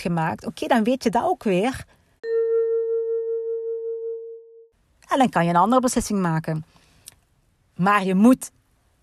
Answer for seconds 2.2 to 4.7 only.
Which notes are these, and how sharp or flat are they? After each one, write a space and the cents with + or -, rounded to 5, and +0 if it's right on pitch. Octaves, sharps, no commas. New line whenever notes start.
A#4 -40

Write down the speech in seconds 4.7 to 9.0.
En dan kan je een andere beslissing maken. Maar je moet